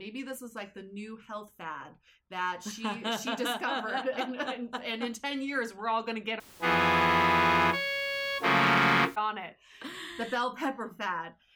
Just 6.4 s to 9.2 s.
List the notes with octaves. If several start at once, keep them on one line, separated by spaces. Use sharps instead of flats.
F2 E3 B3 G#4
C#5
C#3 F3 F#3 A3 A#3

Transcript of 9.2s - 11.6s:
on it. The bell pepper fad.